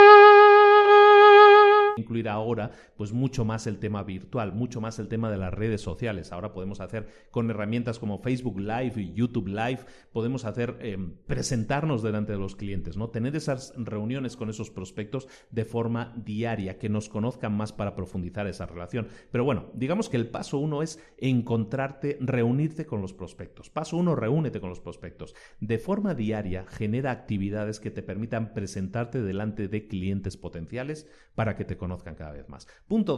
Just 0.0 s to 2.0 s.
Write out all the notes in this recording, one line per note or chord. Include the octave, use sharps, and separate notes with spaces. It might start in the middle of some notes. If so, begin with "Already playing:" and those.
Already playing: G#4
G#4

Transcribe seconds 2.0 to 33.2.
incluir ahora pues mucho más el tema virtual, mucho más el tema de las redes sociales. Ahora podemos hacer con herramientas como Facebook Live y YouTube Live, podemos hacer em, presentarnos delante de los clientes, ¿no? Tener esas reuniones con esos prospectos de forma diaria, que nos conozcan más para profundizar esa relación. Pero bueno, digamos que el paso uno es encontrarte, reunirte con los prospectos. Paso uno, reúnete con los prospectos. De forma diaria diaria genera actividades que te permitan presentarte delante de clientes potenciales para que te conozcan cada vez más. Punto